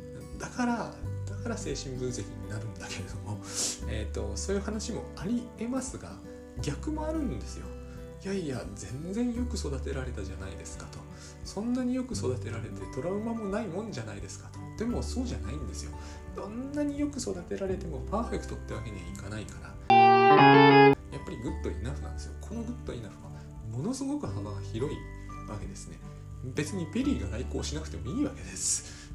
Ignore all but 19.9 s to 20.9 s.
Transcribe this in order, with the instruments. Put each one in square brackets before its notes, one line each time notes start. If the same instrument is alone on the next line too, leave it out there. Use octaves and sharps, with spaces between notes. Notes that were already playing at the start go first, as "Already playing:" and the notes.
Already playing: [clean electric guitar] A#2 [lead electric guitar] G4
[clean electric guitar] D3
[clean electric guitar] C#3 [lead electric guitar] G#4
[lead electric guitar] A4
G#4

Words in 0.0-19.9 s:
だからだから精神分析になるんだけれども、えーとそういう話もありえますが逆もあるんですよ。いやいや全然よく育てられたじゃないですかと。そんなによく育てられてトラウマもないもんじゃないですかと。でもそうじゃないんですよ。どんなによく育てられてもパーフェクトってわけにはいかないから